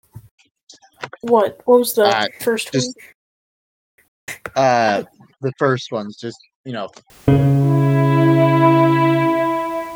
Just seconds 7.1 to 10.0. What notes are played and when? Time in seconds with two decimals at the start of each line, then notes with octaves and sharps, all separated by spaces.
7.28 C#3
7.64 E4